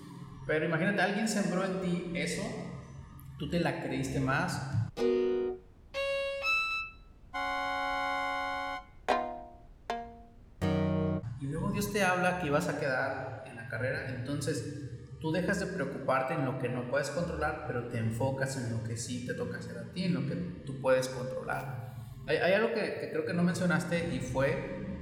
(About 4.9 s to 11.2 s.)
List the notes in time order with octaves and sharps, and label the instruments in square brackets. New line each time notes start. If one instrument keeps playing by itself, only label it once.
[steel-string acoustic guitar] G2 G#3 B3 F#4 G#4 A#4
[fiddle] C#5
E6
[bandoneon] C#4 [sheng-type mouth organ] F#5 C6
[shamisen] B3 D#4 F4
A#3
[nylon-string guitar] F#2 D#3